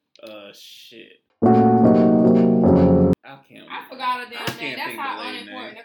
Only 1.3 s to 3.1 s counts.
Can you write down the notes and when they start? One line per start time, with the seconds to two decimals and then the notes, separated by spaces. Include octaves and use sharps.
1.42 A#2 A3 C#4 F#4
1.83 C3 F#3 A#3 D#4 F#4
2.23 C3 F#3 A#3
2.64 F2 C#3 F#3